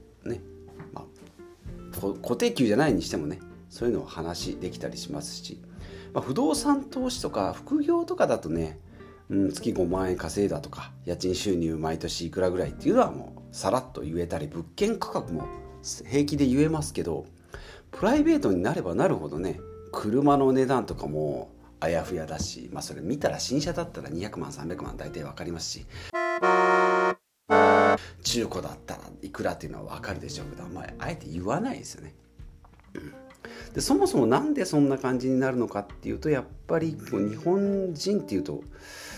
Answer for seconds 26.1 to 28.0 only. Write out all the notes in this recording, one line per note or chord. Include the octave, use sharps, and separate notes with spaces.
F4 E5
F#3 F4 F#4 A#4 D#5
G2 G#3 A3 D4 A4 F#5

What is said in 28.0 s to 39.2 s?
中古だったらいくらっていうのは分かるでしょうけど、まあ、あえて言わないですよね。でそもそもなんでそんな感じになるのかっていうとやっぱりこう日本人っていうと、